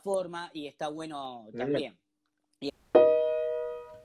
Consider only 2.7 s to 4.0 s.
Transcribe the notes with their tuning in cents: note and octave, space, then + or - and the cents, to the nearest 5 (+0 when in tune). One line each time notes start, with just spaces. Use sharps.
B4 -40 D#5 +0